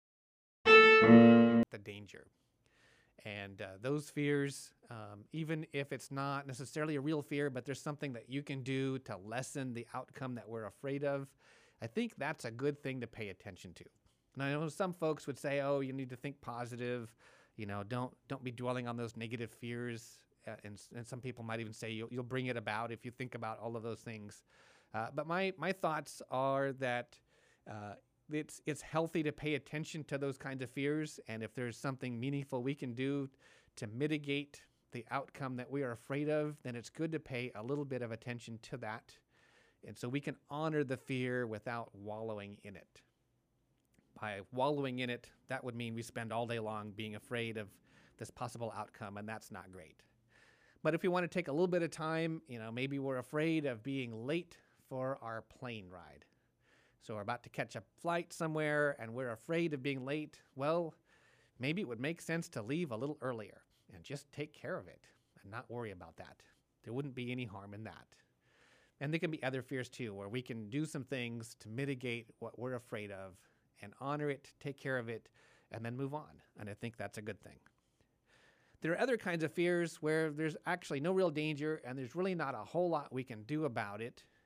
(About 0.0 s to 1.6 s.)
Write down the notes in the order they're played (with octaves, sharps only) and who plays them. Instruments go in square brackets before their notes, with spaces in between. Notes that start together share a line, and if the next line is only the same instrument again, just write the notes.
[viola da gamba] A4
A#2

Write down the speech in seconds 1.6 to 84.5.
the danger. And uh, those fears, um, even if it's not necessarily a real fear, but there's something that you can do to lessen the outcome that we're afraid of, I think that's a good thing to pay attention to. And I know some folks would say, "Oh, you need to think positive. You know, don't don't be dwelling on those negative fears." Uh, and, and some people might even say you'll, you'll bring it about if you think about all of those things. Uh, but my my thoughts are that uh, it's it's healthy to pay attention to those kinds of fears, and if there's something meaningful we can do to mitigate the outcome that we are afraid of, then it's good to pay a little bit of attention to that, and so we can honor the fear without wallowing in it. By wallowing in it, that would mean we spend all day long being afraid of this possible outcome, and that's not great. But if we want to take a little bit of time, you know, maybe we're afraid of being late for our plane ride. So we're about to catch a flight somewhere and we're afraid of being late. Well, maybe it would make sense to leave a little earlier and just take care of it and not worry about that. There wouldn't be any harm in that. And there can be other fears too, where we can do some things to mitigate what we're afraid of and honor it, take care of it, and then move on. And I think that's a good thing. There are other kinds of fears where there's actually no real danger and there's really not a whole lot we can do about it